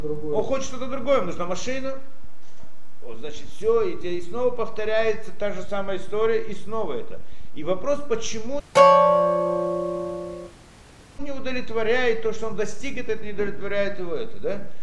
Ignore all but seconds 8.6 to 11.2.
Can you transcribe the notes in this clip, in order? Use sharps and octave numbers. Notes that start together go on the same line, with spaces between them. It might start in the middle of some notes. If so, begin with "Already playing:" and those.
F3 C#5 D5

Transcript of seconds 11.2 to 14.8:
не удовлетворяет то, что он достиг, это не удовлетворяет его это, да?